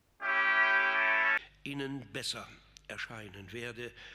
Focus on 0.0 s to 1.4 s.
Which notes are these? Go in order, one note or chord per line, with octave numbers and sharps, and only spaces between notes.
A3 C#4 E4 G4
A4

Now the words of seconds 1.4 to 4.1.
Ihnen besser erscheinen werde,